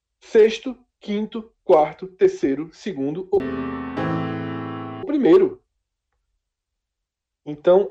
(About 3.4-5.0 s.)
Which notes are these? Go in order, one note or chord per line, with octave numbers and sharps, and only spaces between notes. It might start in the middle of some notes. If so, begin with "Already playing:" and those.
Already playing: E2 C3 A3 C4
A2 E3 C4